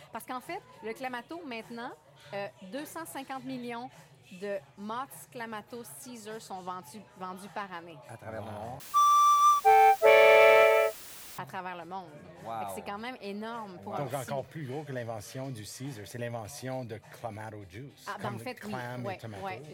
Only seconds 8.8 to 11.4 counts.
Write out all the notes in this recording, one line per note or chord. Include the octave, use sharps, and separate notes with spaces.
D6
A4 G5
A4 C#5 D5 E5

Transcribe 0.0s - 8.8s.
Parce qu'en fait, le Clamato, maintenant, euh, 250 millions de Mott's Clamato Caesar sont vendus, vendus par année À travers le monde.